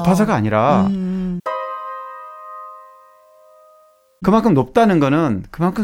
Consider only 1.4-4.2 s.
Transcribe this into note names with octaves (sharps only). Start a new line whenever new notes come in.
C5 D#5 B5 C6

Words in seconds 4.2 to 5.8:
그만큼 높다는 거는 그만큼